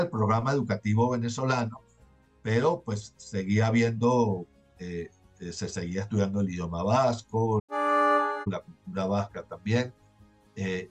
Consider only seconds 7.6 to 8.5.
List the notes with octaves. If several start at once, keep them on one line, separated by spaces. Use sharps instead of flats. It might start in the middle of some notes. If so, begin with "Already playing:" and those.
D4 G#4 D5